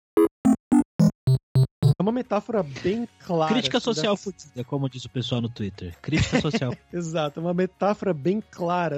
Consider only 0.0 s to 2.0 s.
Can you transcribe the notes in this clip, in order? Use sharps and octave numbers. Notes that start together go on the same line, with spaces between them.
E4 G#4
A3 C4
B3 D4
E3 G#3
C3
C3
B2 D3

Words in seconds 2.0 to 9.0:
uma metáfora bem clara. Crítica assim, social fudida, como diz o pessoal no Twitter. Crítica social. Exato, é uma metáfora bem clara,